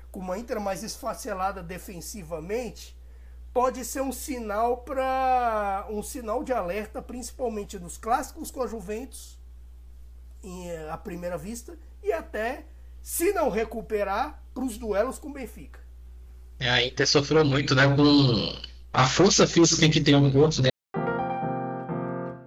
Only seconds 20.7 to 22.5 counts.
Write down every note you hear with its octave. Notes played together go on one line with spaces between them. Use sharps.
C3 F3 A#3 G4
A#4
G5
G5
C3 F3 A#3
C3 F3 A#3